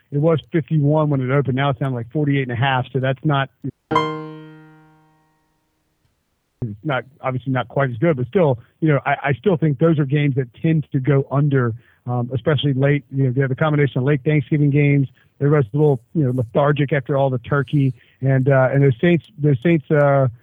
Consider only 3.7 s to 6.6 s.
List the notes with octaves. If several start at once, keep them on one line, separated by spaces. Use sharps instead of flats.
D#3 C6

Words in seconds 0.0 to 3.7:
it was 51 when it opened. Now it's down like 48 and a half. So that's not,